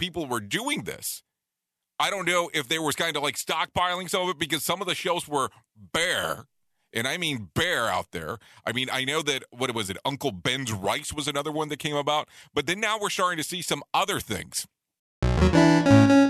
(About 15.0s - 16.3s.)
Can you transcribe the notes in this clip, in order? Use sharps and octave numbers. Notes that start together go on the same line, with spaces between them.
B1
D#2 F#3
E3 D4 E4
A2 C#4
C#4